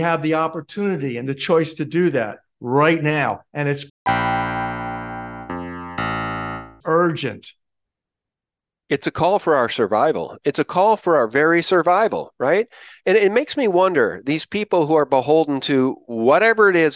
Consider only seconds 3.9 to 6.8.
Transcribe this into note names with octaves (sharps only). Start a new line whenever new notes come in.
A#1 G5 B5
F2
A1